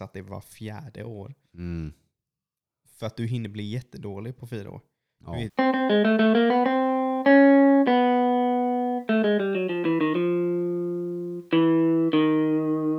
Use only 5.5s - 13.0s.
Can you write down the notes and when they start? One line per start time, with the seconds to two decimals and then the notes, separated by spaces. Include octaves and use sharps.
5.59 C4
5.74 C4
5.90 G#3
6.05 A3
6.19 A3
6.35 A#3
6.50 B3
6.66 C4
7.26 C#4
7.87 B3
9.09 A3
9.24 G#3
9.40 G3
9.55 F#3
9.69 F3
9.85 E3
10.01 D#3
10.15 F3
11.53 E3
12.13 D#3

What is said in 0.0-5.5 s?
att det var fjärde år. Mm. För att du hinner bli jättedålig på fyra år. Ja. Du, vet,